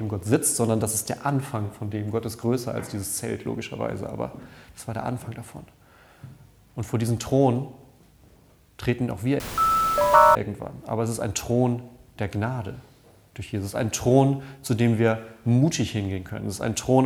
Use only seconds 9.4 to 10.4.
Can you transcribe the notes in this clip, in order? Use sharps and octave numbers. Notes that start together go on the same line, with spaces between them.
E6
D5 B5
D#5 A#5 C#6 D6 E6 F#6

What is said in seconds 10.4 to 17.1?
irgendwann. Aber es ist ein Thron der Gnade durch Jesus. Ein Thron, zu dem wir mutig hingehen können. Es ist ein Thron,